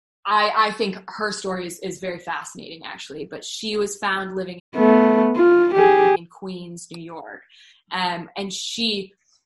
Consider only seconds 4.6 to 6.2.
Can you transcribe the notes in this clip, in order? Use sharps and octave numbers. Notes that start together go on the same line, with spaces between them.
A3 B3
F4
G4 G#4